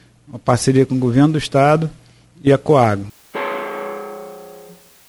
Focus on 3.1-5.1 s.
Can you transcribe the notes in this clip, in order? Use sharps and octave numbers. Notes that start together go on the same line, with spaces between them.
F3 G#4 C#5 A5 C6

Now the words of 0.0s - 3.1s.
uma parceria com o governo do Estado e a Coagro.